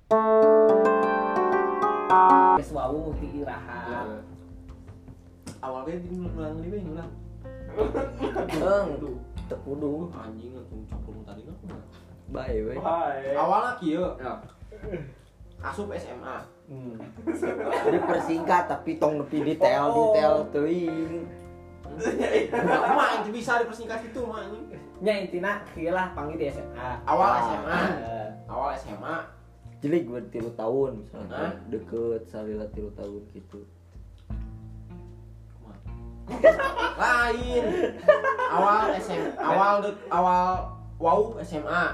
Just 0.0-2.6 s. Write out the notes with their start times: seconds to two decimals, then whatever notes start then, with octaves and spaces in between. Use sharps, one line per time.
0.11 A3
0.42 D4
0.69 G3
0.85 C5
1.03 G5
1.36 F#4
1.52 G4
1.82 G#4
2.10 F#3
2.29 C#4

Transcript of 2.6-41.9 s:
Geus wau ti iraha. awalnya di ulang di beng ulang Heung. Teu kudu. anjing atuh campur tadi mah Bae we. Awalnya kieu asup SMA Hmm. Dipersingkat tapi tong nepi detail-detail teuing. Enggak mah yang bisa dipersingkat itu mah anjing Nya intina kira panggil di SMA. awal Ah. SMA Eh, awal SMA Jadi gue tilu tahun misalnya Hah? deket salila tilu tahun gitu. lain awal SMA awal dek awal wow SMA